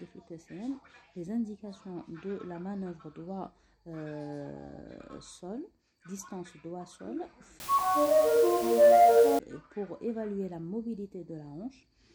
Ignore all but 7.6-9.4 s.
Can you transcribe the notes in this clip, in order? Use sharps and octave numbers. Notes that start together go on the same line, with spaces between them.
C#6
F#5
D4
D#5
A#4
F4
A#3
D5
F5
A#4
C#4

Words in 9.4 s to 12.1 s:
pour évaluer la mobilité de la hanche